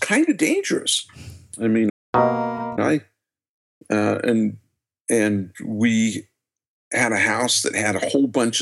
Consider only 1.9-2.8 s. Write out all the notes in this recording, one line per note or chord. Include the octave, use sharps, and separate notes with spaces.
B2 A#3 D#5 A#5 B5